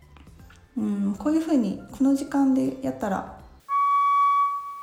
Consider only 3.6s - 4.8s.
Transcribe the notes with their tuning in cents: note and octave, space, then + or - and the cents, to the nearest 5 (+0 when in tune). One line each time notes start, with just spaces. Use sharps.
C#6 +35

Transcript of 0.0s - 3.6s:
うんこういうふうにこの時間でやったら